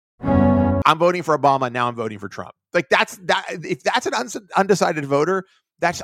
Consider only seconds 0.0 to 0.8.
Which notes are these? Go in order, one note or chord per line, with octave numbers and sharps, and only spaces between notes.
F#1 E2 G3 B3 C#4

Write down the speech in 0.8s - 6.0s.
I'm voting for Obama, now I'm voting for Trump. Like that's that. If that's an undecided voter, that's